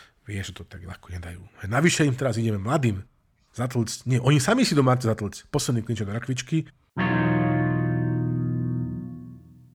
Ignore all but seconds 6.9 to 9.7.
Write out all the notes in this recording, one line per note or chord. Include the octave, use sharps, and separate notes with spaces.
B1 E2 F#3 D#4 F4 C#5